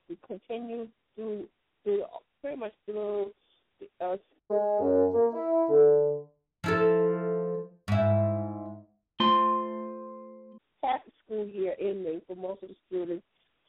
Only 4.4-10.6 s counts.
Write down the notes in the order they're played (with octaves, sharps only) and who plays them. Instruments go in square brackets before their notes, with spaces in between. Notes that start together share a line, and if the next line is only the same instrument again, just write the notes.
[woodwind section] G#3
F#2
A#3
E4
D3
[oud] F3 E4 A4
G#2 E4
[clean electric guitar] A3 F4 C5 C6